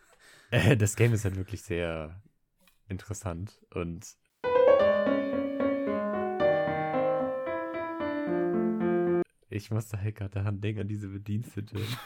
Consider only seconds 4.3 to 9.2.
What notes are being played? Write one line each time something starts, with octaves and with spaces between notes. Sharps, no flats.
B4
C5
C#5
G#3 D5
C#4
C#4
C#4
G#3
F#4
D#3 D5
D#3
C4
C4
E4
E4
D4
F3
A3
F3
F3